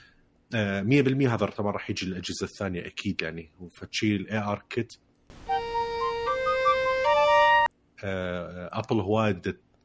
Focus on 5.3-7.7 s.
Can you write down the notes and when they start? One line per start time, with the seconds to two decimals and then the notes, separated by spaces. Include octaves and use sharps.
5.48 A#4 G5
5.74 A#5
6.01 C6
6.26 C5 D6
6.46 D#6
6.65 D6
6.85 C6
7.04 D5 A#5
7.15 A5
7.27 A#5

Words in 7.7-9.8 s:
Apple هواي دا